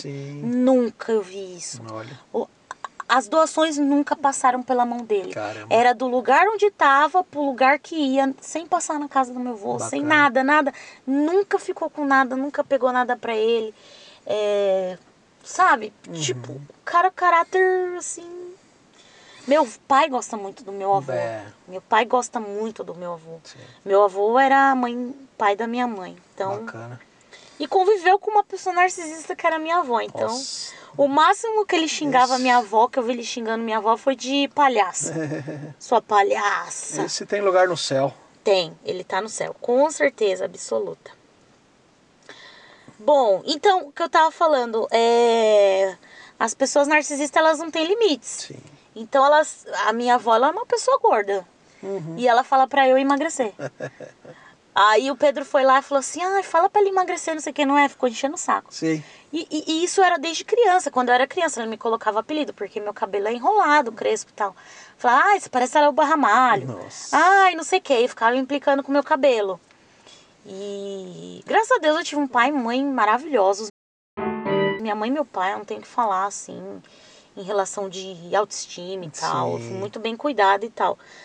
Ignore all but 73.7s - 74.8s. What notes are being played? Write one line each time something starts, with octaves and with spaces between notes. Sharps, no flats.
G#3 A3 F#4
D#3 G3 D4 B5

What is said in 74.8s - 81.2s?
Minha mãe e meu pai, eu não tenho o que falar, assim, em relação de autoestima e tal. Eu Sim. fui muito bem cuidada e tal.